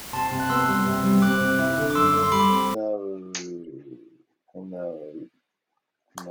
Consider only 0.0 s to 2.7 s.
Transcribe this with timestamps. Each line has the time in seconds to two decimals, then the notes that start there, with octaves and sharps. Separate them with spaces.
0.13 C3 A5 C6
0.32 C3
0.40 F#6
0.50 B3 C6 E6
0.68 G3
0.86 C3
1.04 G3
1.22 C4 D6 F#6
1.40 C3
1.59 E4
1.77 D3
1.90 D6
1.95 F#2 C6 E6
2.13 A3
2.23 C6
2.32 G3 B5 D6
2.50 C4